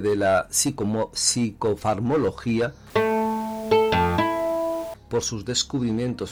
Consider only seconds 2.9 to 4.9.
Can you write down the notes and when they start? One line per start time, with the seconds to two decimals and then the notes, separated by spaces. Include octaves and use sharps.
2.96 A3
3.71 A4
3.92 F2
4.18 E4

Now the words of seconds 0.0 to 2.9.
de la psicofarmología